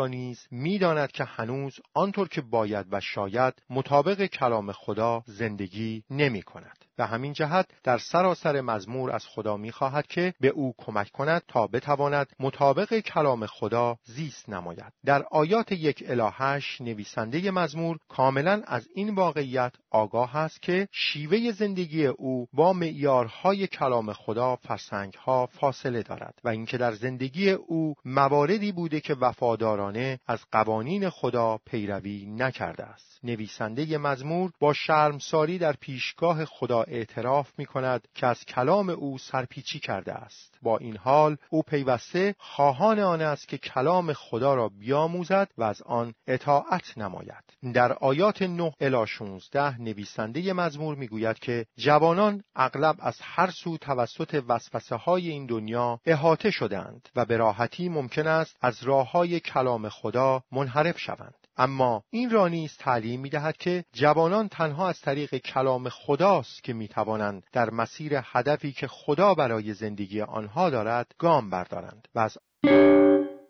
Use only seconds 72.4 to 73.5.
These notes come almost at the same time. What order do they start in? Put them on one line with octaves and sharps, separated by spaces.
D4 C#5 G4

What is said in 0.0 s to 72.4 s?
را نیز می‌داند که هنوز آنطور که باید و شاید مطابق کلام خدا زندگی نمی کند. به همین جهت در سراسر مزمور از خدا می‌خواهد که به او کمک کند تا بتواند مطابق کلام خدا زیست نماید. در آیات یک الهش نویسنده مزمور کاملا از این واقعیت آگاه است که شیوه زندگی او با معیارهای کلام خدا فرسنگها فاصله دارد و اینکه در زندگی او مواردی بوده که وفادارانه از قوانین خدا پیروی نکرده است. نویسنده مزمور با شرمساری در پیشگاه خدا اعتراف می کند که از کلام او سرپیچی کرده است. با این حال او پیوسته خواهان آن است که کلام خدا را بیاموزد و از آن اطاعت نماید. در آیات 9 الی 16 نویسنده مزمور می‌گوید که جوانان اغلب از هر سو توسط وسوسه های این دنیا احاطه شدند و به راحتی ممکن است از راه های کلام خدا منحرف شوند. اما این را نیز تعلیم می دهد که جوانان تنها از طریق کلام خداست که می توانند در مسیر هدفی که خدا برای زندگی آنها دارد گام بردارند و از